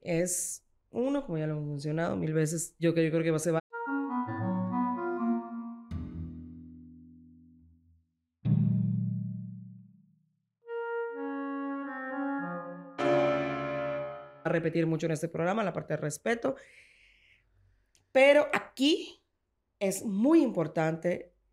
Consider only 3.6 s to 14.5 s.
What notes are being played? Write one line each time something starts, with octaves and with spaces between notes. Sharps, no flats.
A#4
C#4
B3
A2
F#3
B3
F4
A#3
E2 D4
A#2 D#3 F#3 G#3
A#4
C#4
C4
C#4
F3
D2 C#3 F4 D5 E6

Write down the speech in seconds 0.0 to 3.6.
Es uno, como ya lo hemos mencionado mil veces, yo, yo creo que se va